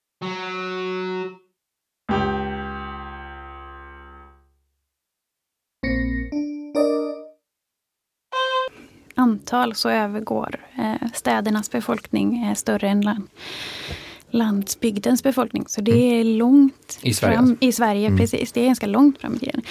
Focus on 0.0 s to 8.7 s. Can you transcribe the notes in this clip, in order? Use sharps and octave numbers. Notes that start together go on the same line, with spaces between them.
F#3
C#2 G4
A#1 A#3 C4 A#6 C#7
D4
D4 A#4 D5 D#5
C5